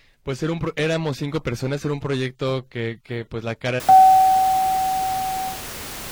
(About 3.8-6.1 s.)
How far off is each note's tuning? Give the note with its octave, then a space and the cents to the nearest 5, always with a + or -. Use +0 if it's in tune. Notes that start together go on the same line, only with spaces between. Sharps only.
F#5 +40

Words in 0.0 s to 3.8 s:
pues era un pro- éramos cinco personas, era un proyecto que, que pues la cara